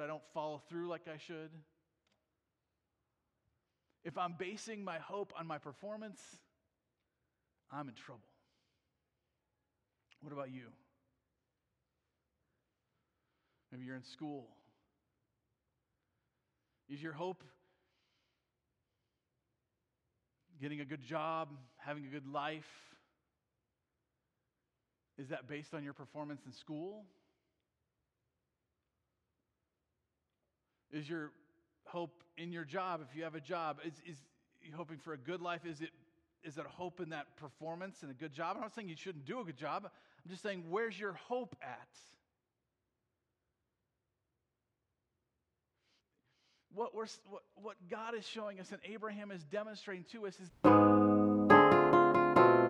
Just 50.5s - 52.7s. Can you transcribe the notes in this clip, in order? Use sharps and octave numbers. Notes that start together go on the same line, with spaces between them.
G#2 G#3 B3
D3 A3 C4 G#4
F4
F4
F4
B2 A3 C4 F4